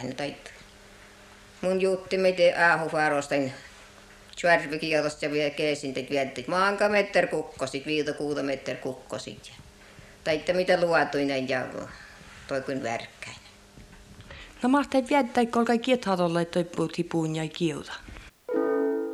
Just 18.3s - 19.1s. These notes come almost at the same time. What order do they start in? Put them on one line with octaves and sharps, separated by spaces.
B4 A4 E4 C#4